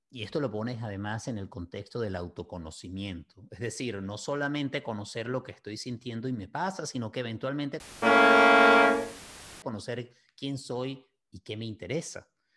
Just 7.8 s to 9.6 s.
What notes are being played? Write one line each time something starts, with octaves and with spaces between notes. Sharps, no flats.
A2 A#3 C#4